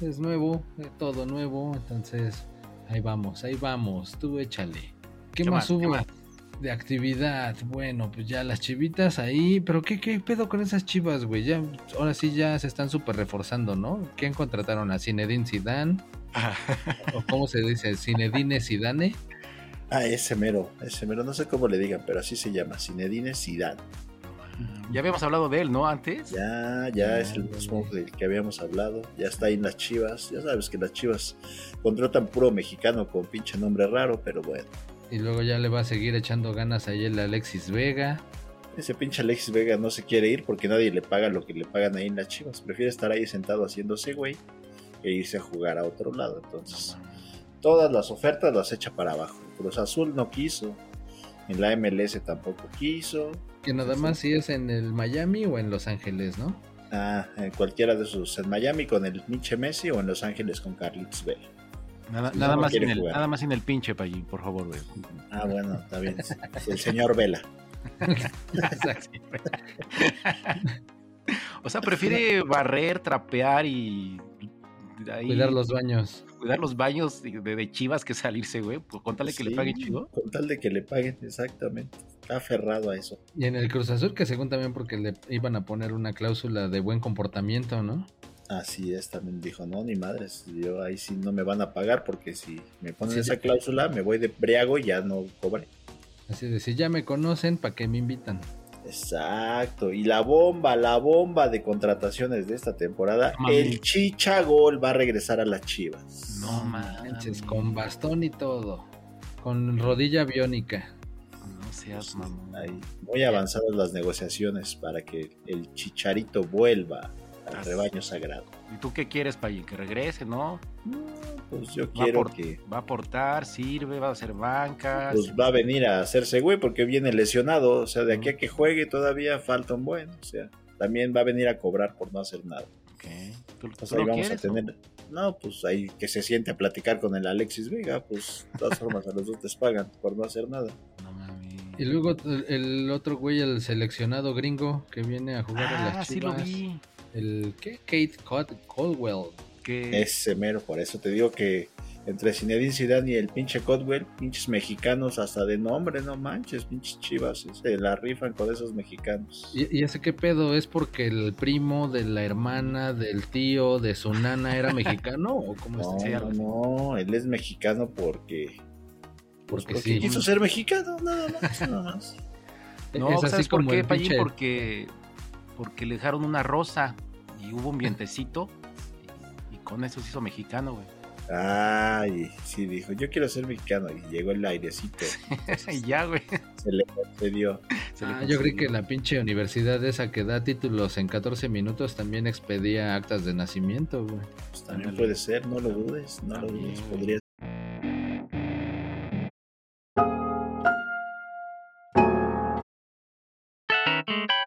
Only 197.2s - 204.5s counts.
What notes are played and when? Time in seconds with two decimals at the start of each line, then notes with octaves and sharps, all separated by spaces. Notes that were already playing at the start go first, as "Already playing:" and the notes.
197.41 A#1 F3
197.83 F1 B3 D4
198.33 E2 A2 C#3 D4
199.11 G#2 C#3 F#3 G#3
199.96 D#1 G#4 F5 D#6
200.65 F5 F6
201.95 D#1 A#2 F#3 A3 G#5 D#7
203.70 A4 E5 F#5
203.86 D#3 C#4 B4 E5 A#5
204.08 G#3 A3
204.29 C#5 G5 B5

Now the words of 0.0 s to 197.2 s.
es nuevo, es todo nuevo, entonces ahí vamos, ahí vamos, tú échale. ¿Qué, ¿Qué más hubo? De actividad? Bueno, pues ya las chivitas ahí, pero ¿qué, qué pedo con esas chivas, güey? Ya, ahora sí ya se están súper reforzando, ¿no? ¿Quién contrataron? ¿A Zinedine Zidane? ¿O cómo se dice? ¿Zinedine Zidane? Ah, ese mero, ese mero, no sé cómo le digan, pero así se llama, Zinedine Zidane. Ya habíamos hablado de él, ¿no? Antes. Ya, ya Ah, es el mismo del que habíamos hablado, ya está ahí en las chivas, ya sabes que las chivas contratan puro mexicano con pinche nombre raro, pero bueno. Y luego ya le va a seguir echando ganas a el Alexis Vega. Ese pinche Alexis Vega no se quiere ir porque nadie le paga lo que le pagan ahí en las chivas. Prefiere estar ahí sentado haciéndose güey e irse a jugar a otro lado. Entonces, todas las ofertas las echa para abajo. Cruz Azul no quiso, en la MLS tampoco quiso. Que nada más si es en el Miami o en Los Ángeles, ¿no? Ah, en cualquiera de esos, en Miami con el Miche Messi o en Los Ángeles con Carlitos Vela. Nada, nada no más sin el, nada más sin el pinche, Payín, por favor, güey. Ah, bueno, está bien. El señor Vela. o sea, prefiere barrer, trapear y ahí Cuidar los baños. cuidar los baños de, de chivas que salirse, güey. Pues contarle que le paguen chido. Con tal de que le paguen, exactamente. Está aferrado a eso. Y en el Cruz Azul, que según también porque le iban a poner una cláusula de buen comportamiento, ¿no? Así es, también dijo, no, ni madres, yo ahí sí no me van a pagar porque si me ponen Sí, esa sí. cláusula me voy de briago y ya no cobré. Así de, si ya me conocen, ¿para qué me invitan? Exacto, y la bomba, la bomba de contrataciones de esta temporada, Mami. el Chichagol va a regresar a las Chivas. No manches, con bastón y todo. Con rodilla biónica. No seas mamón. Ahí, muy avanzadas las negociaciones para que el Chicharito vuelva al rebaño sagrado. ¿Y tú qué quieres, Payín? Que regrese, ¿no? Pues yo Va a, quiero por- que va a aportar, sirve, va a hacer bancas. pues va a venir a hacerse güey porque viene lesionado, o sea, de aquí a que juegue todavía falta un buen, o sea, también va a venir a cobrar por no hacer nada. Ok. ¿Tú, Pues tú ahí lo vamos a tener, no, pues ahí que se siente a platicar con el Alexis Vega, pues de todas formas a los dos les pagan por no hacer nada. No mames. Y luego el, otro güey, el seleccionado gringo que viene a jugar a Ah, las sí lo chivas. vi. El, ¿qué? Kate Cod- Caldwell. Que Ese mero, por eso te digo que entre Zinedine Zidane y el pinche Codwell, pinches mexicanos hasta de nombre, no manches, pinches chivas, se la rifan con esos mexicanos. ¿Y, y ese qué pedo? ¿Es porque el primo de la hermana, del tío, de su nana era mexicano? ¿O cómo No, está? Sí, no, así. él es mexicano porque... pues, Porque sí. quiso ser mexicano, nada más, nada más. No, es así ¿sabes por como qué, pinche- Porque, porque le dejaron una rosa y hubo un vientecito y, y con eso se hizo mexicano, güey. Ay, sí, dijo, yo quiero ser mexicano y llegó el airecito, y ya, güey. se le concedió. Se le Ah, yo creí que la pinche universidad esa que da títulos en 14 minutos también expedía actas de nacimiento, güey. Pues también Ándale. puede ser, no lo dudes, no lo dudes, podría